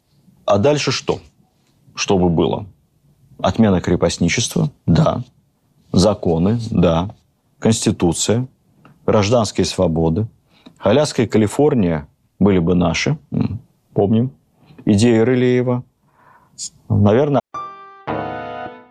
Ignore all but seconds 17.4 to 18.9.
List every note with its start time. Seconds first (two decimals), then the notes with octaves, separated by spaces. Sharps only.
17.54 G4 D6
18.08 D#2 A2 C#3 B3 A4 D#5 F5 F#5